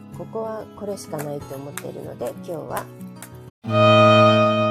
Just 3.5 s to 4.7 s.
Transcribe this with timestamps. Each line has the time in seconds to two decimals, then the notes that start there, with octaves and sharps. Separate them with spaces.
3.68 A2 D#5